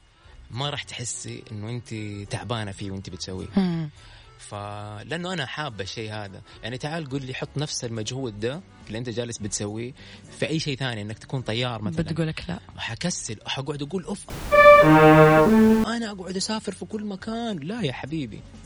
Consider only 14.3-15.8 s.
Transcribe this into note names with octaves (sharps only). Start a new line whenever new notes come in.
D5
D#3
A3